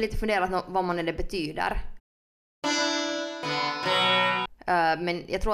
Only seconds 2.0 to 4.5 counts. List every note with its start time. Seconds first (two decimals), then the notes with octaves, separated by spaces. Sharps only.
2.64 D4 E4
3.43 D3 B3
3.83 B2 F#3